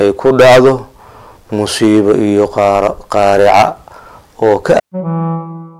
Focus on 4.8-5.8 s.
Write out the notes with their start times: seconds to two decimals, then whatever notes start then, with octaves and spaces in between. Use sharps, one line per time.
4.94 F#3
5.02 E3